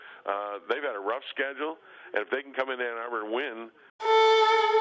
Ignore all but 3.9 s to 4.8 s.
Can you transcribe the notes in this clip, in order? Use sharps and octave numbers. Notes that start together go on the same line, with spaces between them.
A4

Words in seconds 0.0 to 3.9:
Uh, they've had a rough schedule, and if they can come in Ann Arbor and win,